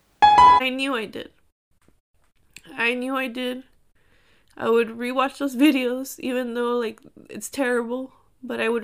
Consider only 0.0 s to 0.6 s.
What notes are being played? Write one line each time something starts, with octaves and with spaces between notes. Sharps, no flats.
G#5
B5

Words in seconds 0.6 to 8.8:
I knew I did. I knew I did. I would rewatch those videos even though like it's terrible, but I would